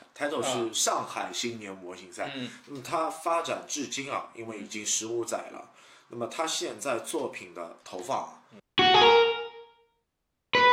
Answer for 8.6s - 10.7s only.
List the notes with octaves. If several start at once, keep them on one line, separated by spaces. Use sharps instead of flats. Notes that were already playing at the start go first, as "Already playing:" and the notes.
F#4
G#4
A#4
B4